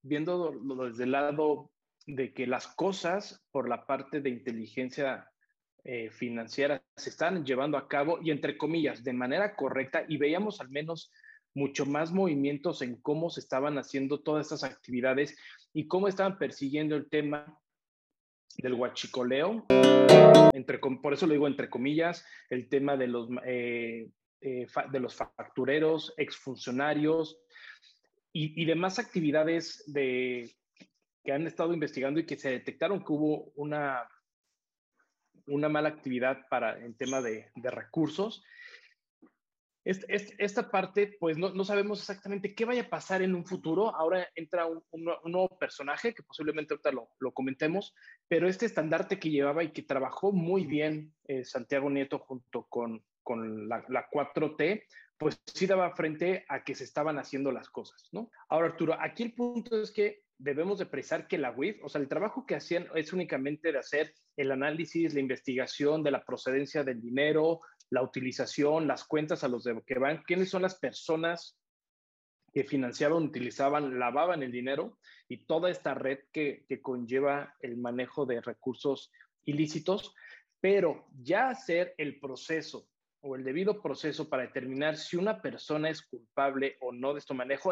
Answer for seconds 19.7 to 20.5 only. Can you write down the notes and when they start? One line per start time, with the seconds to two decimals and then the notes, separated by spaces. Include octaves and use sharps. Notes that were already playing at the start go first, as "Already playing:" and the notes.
Already playing: C3 G3
19.83 D4
20.09 D#3 F#3 A3 D#4
20.34 D#4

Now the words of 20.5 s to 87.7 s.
entre, por eso lo digo entre comillas, el tema de los eh, eh, de los factureros, exfuncionarios y, y demás actividades de, que han estado investigando y que se detectaron que hubo una, una mala actividad para en tema de, de recursos. esta parte, pues no, no, sabemos exactamente qué vaya a pasar en un futuro. Ahora entra un, un, nuevo personaje que posiblemente ahorita lo, lo, comentemos, pero este estandarte que llevaba y que trabajó muy bien eh, Santiago Nieto junto con, con la, 4T, pues sí daba frente a que se estaban haciendo las cosas, ¿no? Ahora, Arturo, aquí el punto es que debemos de precisar que la WIF, o sea, el trabajo que hacían es únicamente de hacer el análisis, la investigación de la procedencia del dinero, la utilización, las cuentas a los que van, quiénes son las personas que financiaban, utilizaban, lavaban el dinero y toda esta red que, que conlleva el manejo de recursos ilícitos, pero ya hacer el proceso o el debido proceso para determinar si una persona es culpable o no de este manejo,